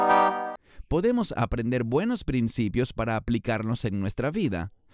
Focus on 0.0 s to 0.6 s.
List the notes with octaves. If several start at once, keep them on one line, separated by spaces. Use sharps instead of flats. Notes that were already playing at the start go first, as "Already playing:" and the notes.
Already playing: G3 B3 D#4
G4 G5